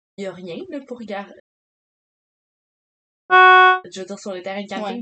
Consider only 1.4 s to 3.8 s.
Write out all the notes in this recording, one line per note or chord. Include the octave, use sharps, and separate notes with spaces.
F#4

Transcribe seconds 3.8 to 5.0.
Je veux dire, sur le terrain de camping, Ouais.